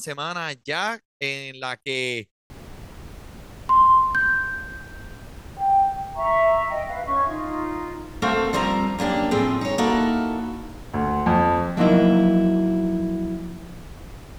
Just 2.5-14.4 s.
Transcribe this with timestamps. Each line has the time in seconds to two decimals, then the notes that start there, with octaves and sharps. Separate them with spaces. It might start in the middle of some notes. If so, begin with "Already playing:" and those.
3.69 C6
4.15 G6
5.60 G5
6.16 E5 A#5 C#6
6.69 D#5 G5
6.88 B4 E5 F5
7.06 C#4 E5 C#6
7.26 D#4 F4
8.22 A3 C4 F#4 A4 A#4 F5
8.53 F3 G3 C4 A#4 A#5
8.99 F#2 A#3 D4 G4
9.31 A2 F3 C4 G#4
9.61 D#4 C#5
9.78 A#3 D#4 E4 F#4 A4
10.93 D2
11.26 F2
11.77 F3 F#3 A#3 D#4 E4